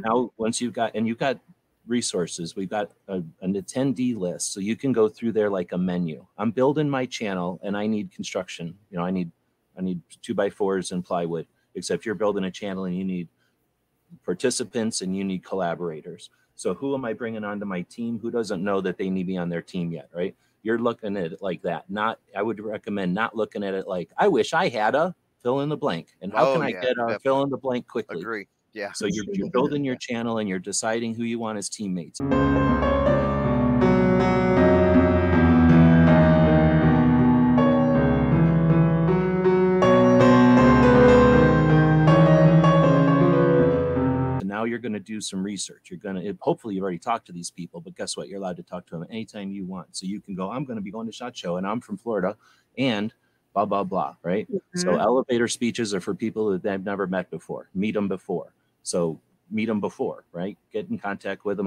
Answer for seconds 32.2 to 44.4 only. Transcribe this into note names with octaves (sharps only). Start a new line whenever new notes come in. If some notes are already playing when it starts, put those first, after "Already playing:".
Already playing: F2 C#3
C#2 C5
C5
C#2
C#5
C#2 D5
B2
F#3
F#3
F2 D#5
F2
E2
E3
D#2 D#5
D#3
B2
B2
D#3 C#5
C#2
E3
E3
F#3
F#3
B2 C#5
B2 C5
C#2 C5
B4
C#2
C5
D#3
D#3
E3 C#5
D#5
E3 D#5
C#5
C#3 C5
C#5
F3
B4
F2
C3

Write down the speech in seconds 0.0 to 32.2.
now once you've got and you've got resources we've got a, an attendee list so you can go through there like a menu. I'm building my channel and i need construction you know i need i need two by fours and plywood except you're building a channel and you need participants and you need collaborators so who am i bringing onto my team who doesn't know that they need me on their team yet right you're looking at it like that not i would recommend not looking at it like i wish i had a fill in the blank and how Oh, can i yeah, get a definitely. fill in the blank quickly Agree. Yeah. so you're, you're building your channel and you're deciding who you want as teammates.